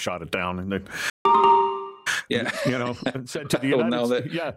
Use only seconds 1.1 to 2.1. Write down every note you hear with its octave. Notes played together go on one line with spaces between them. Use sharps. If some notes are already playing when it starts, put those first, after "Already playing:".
G4 A#5 D6
C6 D#6
G4 A#5 D6